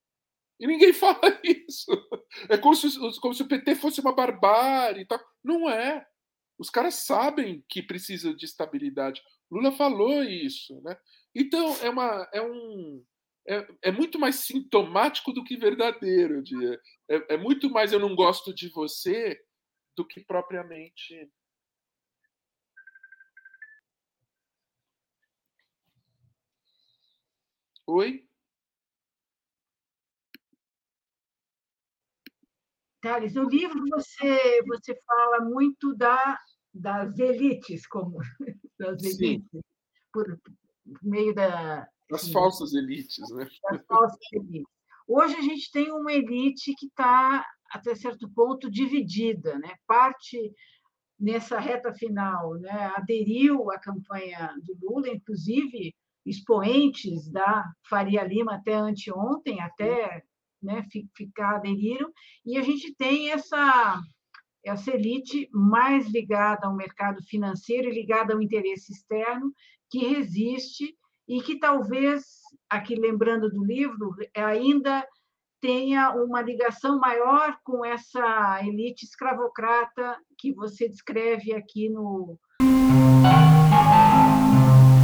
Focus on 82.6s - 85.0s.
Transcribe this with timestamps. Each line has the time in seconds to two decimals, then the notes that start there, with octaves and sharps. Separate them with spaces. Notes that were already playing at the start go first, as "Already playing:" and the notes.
Already playing: C4
82.90 C3
83.24 F#5
83.30 D#3 G5
83.71 G#3 G#5
83.92 A5
84.12 C4
84.53 C3